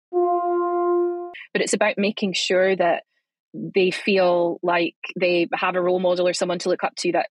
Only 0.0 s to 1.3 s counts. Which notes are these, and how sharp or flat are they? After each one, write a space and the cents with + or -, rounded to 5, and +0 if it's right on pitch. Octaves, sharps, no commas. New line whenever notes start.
F4 +5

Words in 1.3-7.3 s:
but it's about making sure that they feel like they have a role model or someone to look up to that